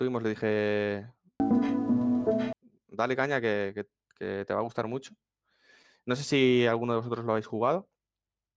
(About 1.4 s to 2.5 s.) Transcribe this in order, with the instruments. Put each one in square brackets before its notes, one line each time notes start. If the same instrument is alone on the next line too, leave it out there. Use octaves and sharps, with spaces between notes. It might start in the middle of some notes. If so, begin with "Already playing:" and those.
Already playing: [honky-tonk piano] A2 [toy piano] C#4
[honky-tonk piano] B3
B2
A3